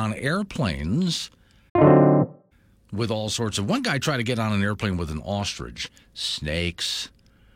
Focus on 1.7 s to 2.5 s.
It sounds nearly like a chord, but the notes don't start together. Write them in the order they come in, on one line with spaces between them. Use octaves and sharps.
F4 D#4 D3 F#3 C4